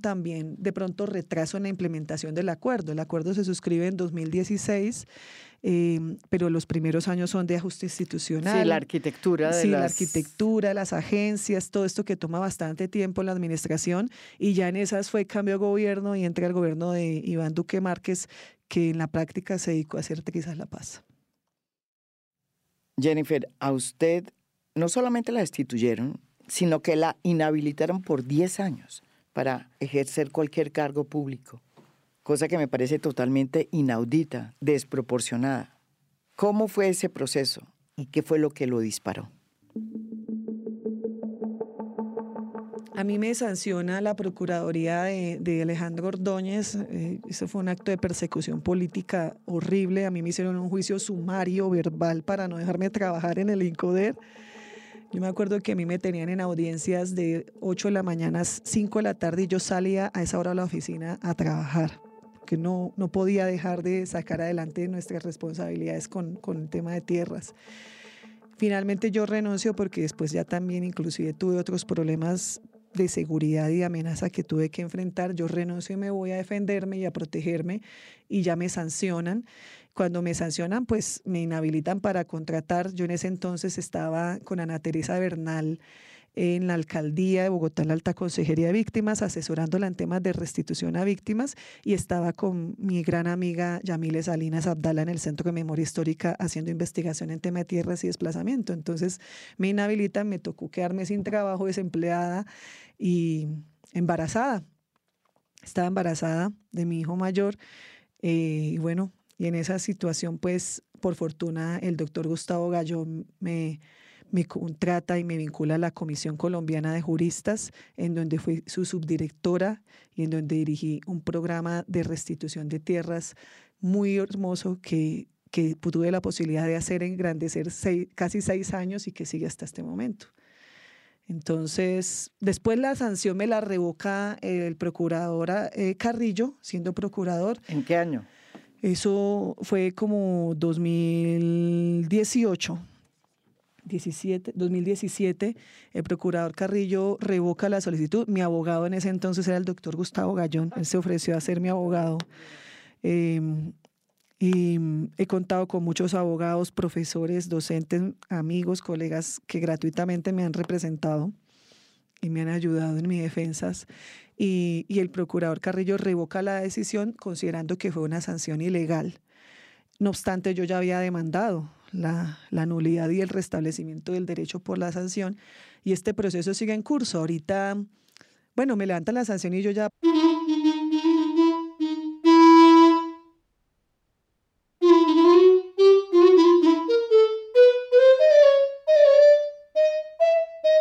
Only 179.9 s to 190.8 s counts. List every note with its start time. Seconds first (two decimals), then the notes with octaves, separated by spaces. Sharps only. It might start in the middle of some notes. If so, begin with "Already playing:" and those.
180.03 E4
180.13 D#4
180.23 E4
180.47 D#4
180.63 D#4
180.91 D#4
181.05 E4
181.18 D#4
181.36 E4
181.80 D#4
182.24 E4
184.82 F4
184.89 E4
185.07 D#4
185.15 E4
185.25 F4
185.34 F#4
185.78 G4
186.12 F4
186.22 F#4
186.36 E4
186.44 F4
186.62 D#4
186.66 E4
186.88 A#4
187.10 A4
187.55 B4
187.92 B4
187.99 C5
188.19 D#5
188.31 D5
188.43 C#5
188.88 D#5
188.96 D5
189.05 C#5
189.14 D5
189.76 D#5
190.20 E5
190.64 D#5